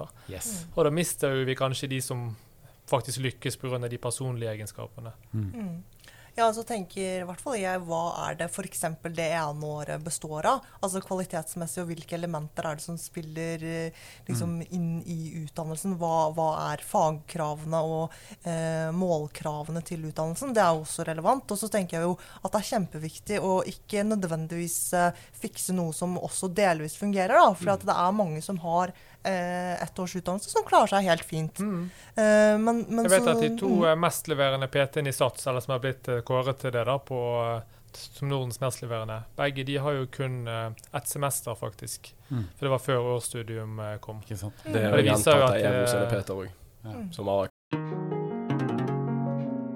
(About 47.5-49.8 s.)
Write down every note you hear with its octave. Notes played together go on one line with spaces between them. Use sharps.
D#3 D#4
F#3
G#4
A#3
C#3 D#4
C3
A#2 F#3
C3
C#3 G#4
A#3
C#4
C3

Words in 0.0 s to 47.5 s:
da. yes. Og da mister vi kanskje de som faktisk lykkes pga. de personlige egenskapene. Mm. Ja, så tenker i hvert fall jeg hva er det f.eks. det ene året består av? Altså kvalitetsmessig, og hvilke elementer er det som spiller eh, liksom inn i utdannelsen? Hva, hva er fagkravene og eh, målkravene til utdannelsen? Det er også relevant. Og så tenker jeg jo at det er kjempeviktig å ikke nødvendigvis eh, fikse noe som også delvis fungerer, da. For at det er mange som har eh, ett års utdannelse som klarer seg helt fint. Mm. Eh, men, men Jeg vet så- at de to mm. mestleverende PT-ene i Sats, eller som har blitt eh, kåret til det da, på, eh, som Nordens mestleverende, begge de har jo kun eh, ett semester, faktisk. Mm. For det var før årsstudium eh, kom. Ikke sant? Det er jo viser jo gjentatt at, av EVO sine eh, Peter òg, som har